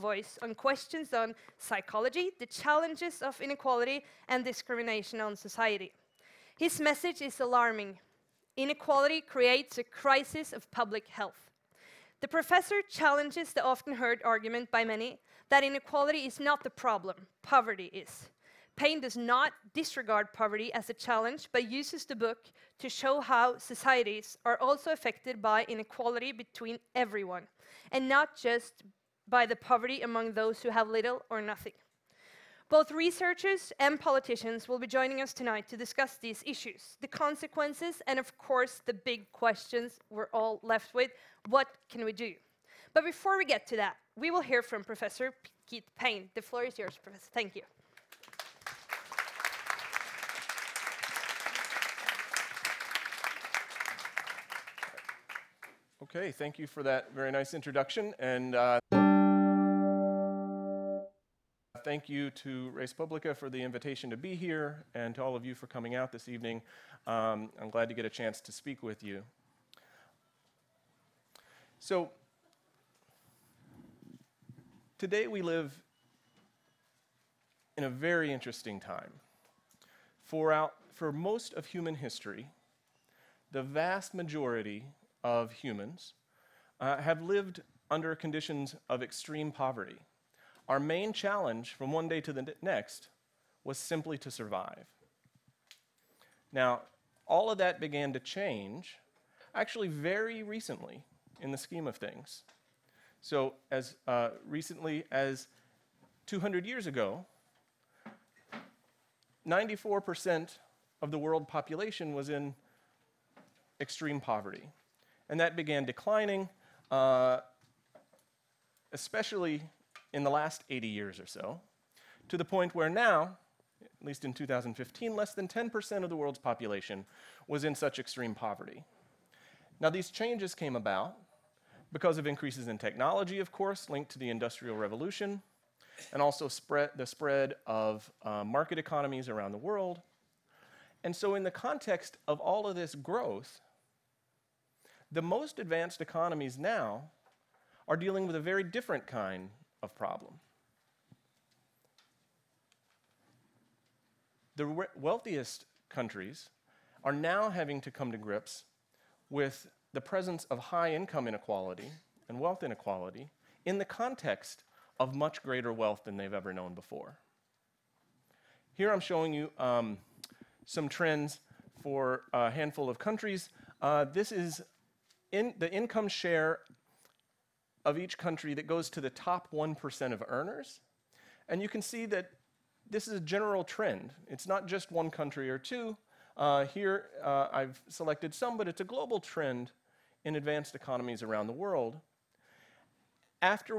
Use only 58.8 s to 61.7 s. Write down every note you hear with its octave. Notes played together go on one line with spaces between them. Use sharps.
G3 D4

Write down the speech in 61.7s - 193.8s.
thank you to Res Publica for the invitation to be here, and to all of you for coming out this evening. Um, I'm glad to get a chance to speak with you. So, today we live in a very interesting time. For, out, for most of human history, the vast majority of humans uh, have lived under conditions of extreme poverty. Our main challenge from one day to the next was simply to survive. Now, all of that began to change actually very recently in the scheme of things. So, as uh, recently as 200 years ago, 94% of the world population was in extreme poverty. And that began declining. Uh, especially in the last 80 years or so, to the point where now, at least in 2015, less than 10% of the world's population was in such extreme poverty. Now, these changes came about because of increases in technology, of course, linked to the Industrial Revolution, and also spread, the spread of uh, market economies around the world. And so, in the context of all of this growth, the most advanced economies now are dealing with a very different kind of problem. The wealthiest countries are now having to come to grips with the presence of high income inequality and wealth inequality in the context of much greater wealth than they've ever known before. Here I'm showing you um, some trends for a handful of countries. Uh, this is in the income share of each country that goes to the top 1% of earners. And you can see that this is a general trend. It's not just one country or two. Uh, here uh, I've selected some, but it's a global trend in advanced economies around the world. After